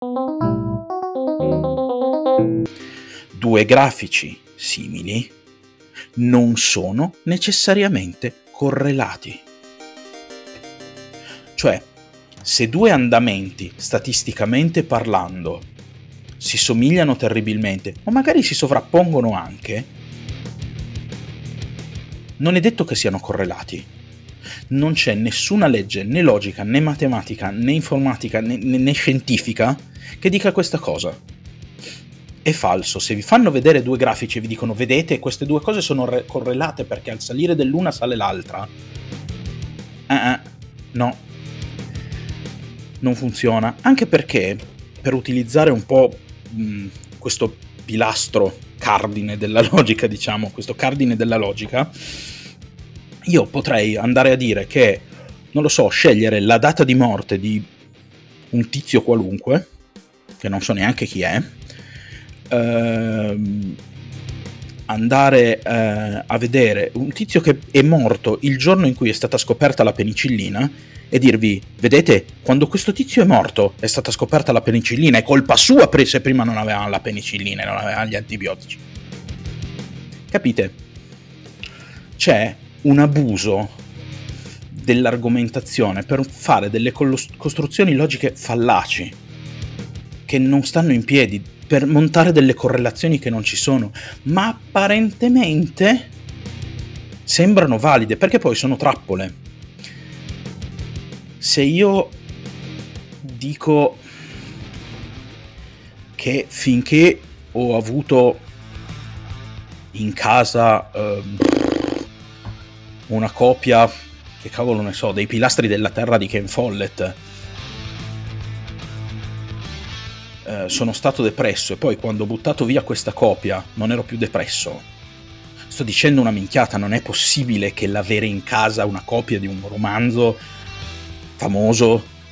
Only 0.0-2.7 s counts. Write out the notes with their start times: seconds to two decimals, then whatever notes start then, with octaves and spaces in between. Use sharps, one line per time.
0.02 B3
0.16 C4
0.28 D#4
0.40 B1 A2 G3 E4
0.90 F#4
1.02 F#4
1.15 C4
1.27 D#4
1.39 D#2 D#3 F#3 C4
1.52 D#4
1.64 C4
1.77 C4
1.89 B3
2.01 C4
2.13 D#4
2.26 C4
2.38 B1 A2 E3